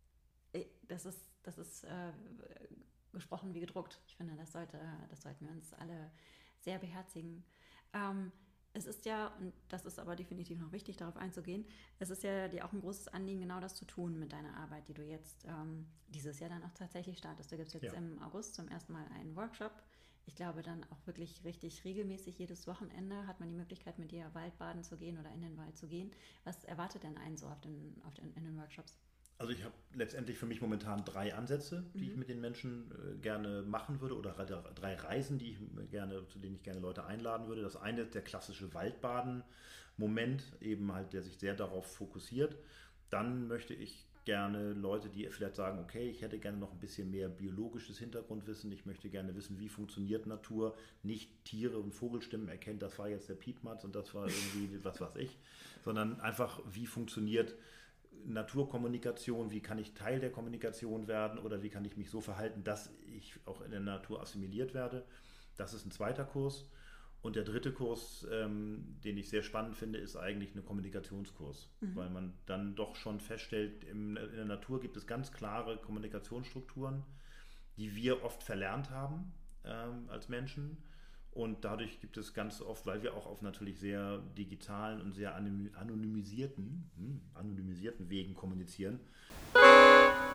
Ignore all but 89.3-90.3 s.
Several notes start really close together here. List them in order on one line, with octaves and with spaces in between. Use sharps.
B4 G#4 C#5 C4 D4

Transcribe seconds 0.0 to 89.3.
Äh, das ist, das ist äh, gesprochen wie gedruckt. Ich finde, das sollte, das sollten wir uns alle sehr beherzigen. Ähm, es ist ja, und das ist aber definitiv noch wichtig, darauf einzugehen, es ist ja dir auch ein großes Anliegen, genau das zu tun mit deiner Arbeit, die du jetzt ähm, dieses Jahr dann auch tatsächlich startest. Du gibst jetzt ja. im August zum ersten Mal einen Workshop. Ich glaube, dann auch wirklich richtig regelmäßig jedes Wochenende hat man die Möglichkeit, mit dir Waldbaden zu gehen oder in den Wald zu gehen. Was erwartet denn einen so auf den, auf den, in den Workshops? Also ich habe letztendlich für mich momentan drei Ansätze, die mhm. ich mit den Menschen äh, gerne machen würde oder drei Reisen, die ich gerne, zu denen ich gerne Leute einladen würde. Das eine ist der klassische Waldbaden-Moment, eben halt, der sich sehr darauf fokussiert. Dann möchte ich gerne Leute, die vielleicht sagen, okay, ich hätte gerne noch ein bisschen mehr biologisches Hintergrundwissen, ich möchte gerne wissen, wie funktioniert Natur, nicht Tiere und Vogelstimmen erkennt, das war jetzt der Piepmatz und das war irgendwie was weiß ich, sondern einfach, wie funktioniert Naturkommunikation, wie kann ich Teil der Kommunikation werden oder wie kann ich mich so verhalten, dass ich auch in der Natur assimiliert werde. Das ist ein zweiter Kurs. Und der dritte Kurs, ähm, den ich sehr spannend finde, ist eigentlich ein Kommunikationskurs, mhm. weil man dann doch schon feststellt, im, in der Natur gibt es ganz klare Kommunikationsstrukturen, die wir oft verlernt haben ähm, als Menschen und dadurch gibt es ganz oft, weil wir auch auf natürlich sehr digitalen und sehr anonymisierten, hm, anonymisierten Wegen kommunizieren,